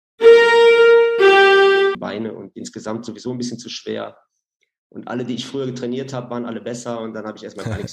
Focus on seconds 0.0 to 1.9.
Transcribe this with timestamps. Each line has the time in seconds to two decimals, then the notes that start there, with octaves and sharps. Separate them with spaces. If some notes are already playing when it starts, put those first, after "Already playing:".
0.23 A#4
1.20 G4